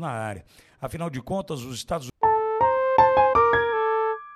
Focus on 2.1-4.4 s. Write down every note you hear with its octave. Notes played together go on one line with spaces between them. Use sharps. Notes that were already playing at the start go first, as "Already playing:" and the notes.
A4 A5
C5 A#5
C5 A5
G#5
A#4 D6
G#6
A4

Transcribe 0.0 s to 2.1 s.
na área. Afinal de contas, os Estados